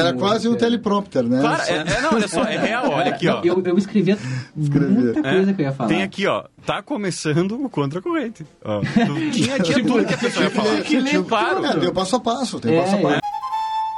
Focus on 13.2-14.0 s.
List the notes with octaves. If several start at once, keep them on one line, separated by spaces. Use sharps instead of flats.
G#5
A5
C6
A5